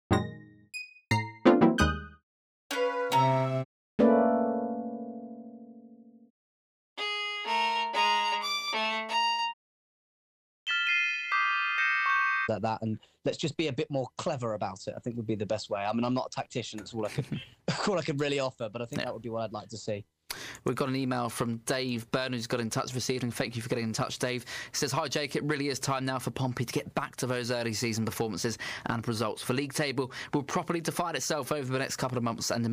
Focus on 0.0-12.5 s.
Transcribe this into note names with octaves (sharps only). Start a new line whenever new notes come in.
F#2 A#2 D#3 G#3 A#6
D#7
A2 A#5 C7
F3 A3 B3 C4 D4 F4
E3 F#3 G3 A#3 C4 E4
D#2 G3 G#3 D#6 F#6 G6
C#4 B4 F5
C3 C#4 E5 A#5
A3 A#3 C#4 B4 D5
G#4
A3 A#4
G#3 A#5
D6
A3
A#5
F6 A6 B6 E7 G7
A6 C7 D#7
D6 D#6 G6 B6 C7
G6 A#6 C#7 E7
C#6 G6